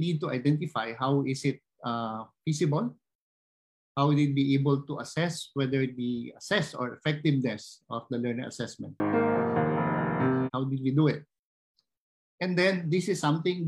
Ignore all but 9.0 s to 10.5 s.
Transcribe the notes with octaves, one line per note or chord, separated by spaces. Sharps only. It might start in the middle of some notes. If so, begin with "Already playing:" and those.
Already playing: G#1 G#2 D#3
A#3
F1
D#2
F1
F1
C3